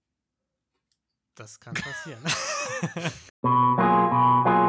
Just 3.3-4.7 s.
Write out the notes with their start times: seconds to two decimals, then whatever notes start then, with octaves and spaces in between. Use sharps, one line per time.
3.44 B2
3.78 F#3 A#3 F4 G#4
4.11 B2
4.45 F#3 A#3 F4 G#4